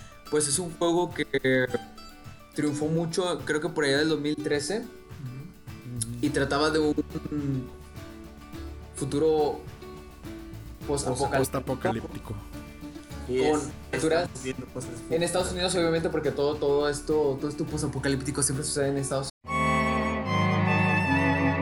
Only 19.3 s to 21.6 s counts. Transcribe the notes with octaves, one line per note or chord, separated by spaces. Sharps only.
D#2 D#3 A3 C4 C#6
G#2 D#3 F#3 C6
A5
F#2 C#3 E3